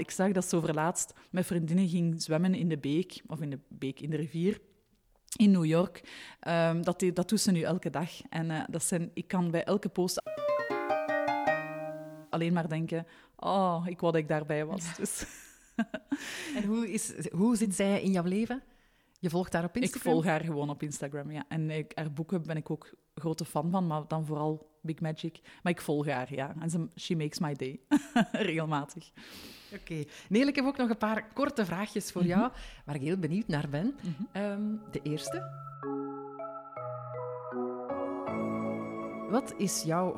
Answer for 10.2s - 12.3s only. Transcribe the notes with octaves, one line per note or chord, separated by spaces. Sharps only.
D#5
D5
C5
A#4
D4 F4 G#4
D#5 G5
D4 D#5 G5
F5 G#5
D#3 D#5 G5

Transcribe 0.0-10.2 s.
Ik zag dat zo verlaatst met vriendinnen ging zwemmen in de beek, of in de beek, in de rivier in New York. Ehm, dat, die- dat doet ze nu elke dag. En eh, dat zijn, ik kan bij elke post